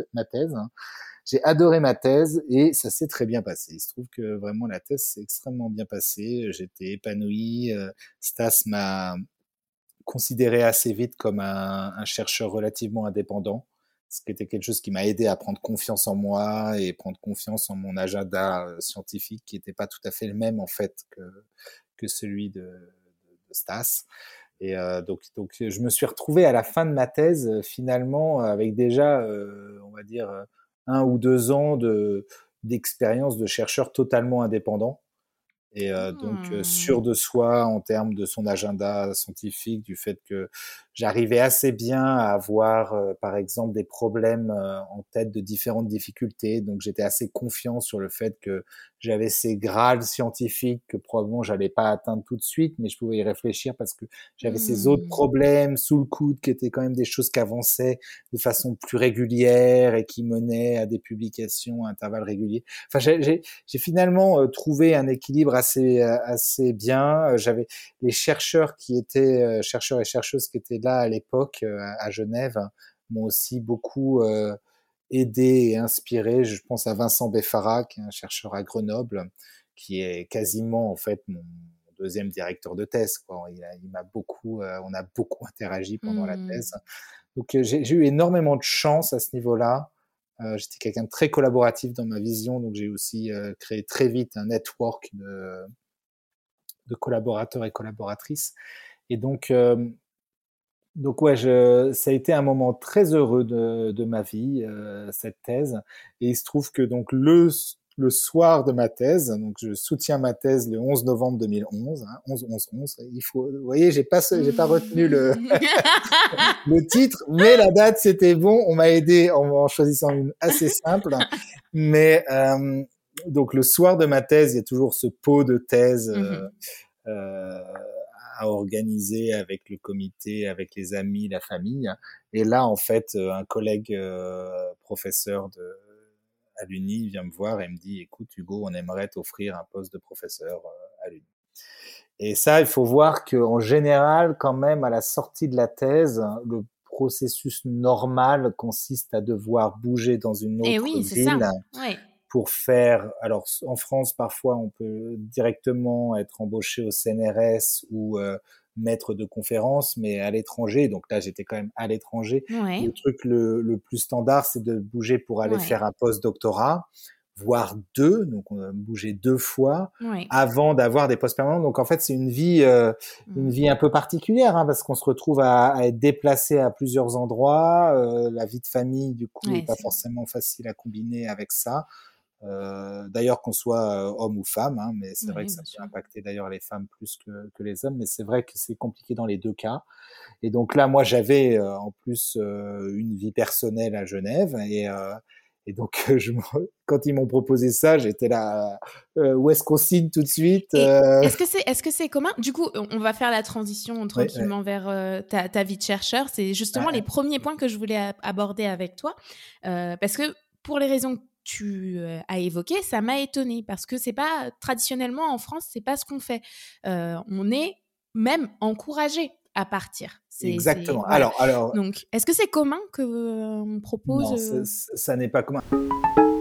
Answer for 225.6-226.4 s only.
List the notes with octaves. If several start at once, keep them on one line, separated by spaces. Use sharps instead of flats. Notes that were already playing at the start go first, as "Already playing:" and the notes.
C#4 G#4
B5
A5
D#4 A4 G#5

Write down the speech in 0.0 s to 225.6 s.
ma thèse. J'ai adoré ma thèse et ça s'est très bien passé. Il se trouve que vraiment la thèse s'est extrêmement bien passée. J'étais épanoui. Euh, Stas m'a considéré assez vite comme un, chercheur relativement indépendant, ce qui était quelque chose qui m'a aidé à prendre confiance en moi et prendre confiance en mon agenda euh, scientifique qui n'était pas tout à fait le même en fait que, celui de, Stas. Et euh, donc, je me suis retrouvé à la fin de ma thèse finalement avec déjà, euh, on va dire, un ou deux ans de d'expérience de chercheur totalement indépendant et euh, donc euh, sûr mmh. de soi en termes de son agenda scientifique, du fait que j'arrivais assez bien à avoir, euh, par exemple, des problèmes en tête de différentes difficultés. Donc j'étais assez confiant sur le fait que j'avais ces grades scientifiques que probablement j'allais pas atteindre tout de suite, mais je pouvais y réfléchir parce que j'avais ces autres mmh. problèmes sous le coude qui étaient quand même des choses qui avançaient de façon plus régulière et qui menaient à des publications à intervalles réguliers. Enfin, j'ai finalement trouvé un équilibre assez assez bien. J'avais les chercheurs qui étaient euh, chercheurs et chercheuses qui étaient là à l'époque euh, à Genève m'ont aussi beaucoup euh, aidé et inspiré. Je pense à Vincent Beffara, qui est un chercheur à Grenoble, qui est quasiment en fait mon deuxième directeur de thèse. Quoi. Il, m'a beaucoup, on a beaucoup interagi pendant la mmh. thèse. Donc j'ai eu énormément de chance à ce niveau-là. Euh, J'étais quelqu'un de très collaboratif dans ma vision, donc j'ai aussi euh, créé très vite un network de, de collaborateurs et collaboratrices. Et donc, euh, donc ouais, je, ça a été un moment très heureux de, de ma vie, euh, cette thèse. Et il se trouve que donc le le soir de ma thèse. Donc, je soutiens ma thèse le 11 novembre 2011. Hein, 11, 11, 11. Il faut, vous voyez, j'ai pas, j'ai pas retenu le, le titre, mais la date, c'était bon. On m'a aidé en, en, choisissant une assez simple. Mais, euh, donc, le soir de ma thèse, il y a toujours ce pot de thèse, euh, mm-hmm. euh, à organiser avec le comité, avec les amis, la famille. Et là, en fait, un collègue euh, professeur de, à l'Uni vient me voir et me dit écoute Hugo, on aimerait t'offrir un poste de professeur euh, à l'Uni. Et ça, il faut voir qu'en général, quand même, à la sortie de la thèse, le processus normal consiste à devoir bouger dans une eh autre ville pour faire. Alors, en France, parfois, on peut directement être embauché au CNRS ou euh, maître de conférence, mais à l'étranger. Donc là, j'étais quand même à l'étranger. Le truc le, plus standard, c'est de bouger pour aller faire un post-doctorat, voire deux. Donc on a bougé deux fois avant d'avoir des postes permanents. Donc en fait, c'est une vie, euh, une mmh. vie un peu particulière hein, parce qu'on se retrouve à, être déplacé à plusieurs endroits. Euh, la vie de famille, du coup, n'est pas forcément facile à combiner avec ça. Euh, d'ailleurs qu'on soit homme ou femme, hein, mais c'est vrai que ça peut impacter d'ailleurs les femmes plus que, que les hommes, mais c'est vrai que c'est compliqué dans les deux cas. Et donc là, moi, j'avais en plus une vie personnelle à Genève et et donc, je, quand ils m'ont proposé ça, j'étais là, euh, où est-ce qu'on signe tout de suite euh? Est-ce que c'est est -ce c'est commun? Du coup, on va faire la transition tranquillement vers euh, ta, ta, vie de chercheur. C'est justement les premiers points que je voulais aborder avec toi. parce que pour les raisons tu as évoquées, ça m'a étonnée. Parce que c'est pas, traditionnellement en France, c'est pas ce qu'on fait. on est même encouragé à partir. Exactement. Alors, alors. Donc, est-ce que c'est commun que on propose Non, ça n'est pas commun.